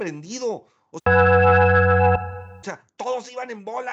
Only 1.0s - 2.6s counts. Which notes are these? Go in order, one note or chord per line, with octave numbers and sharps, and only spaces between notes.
F#2 B4 F#5 G#5 E6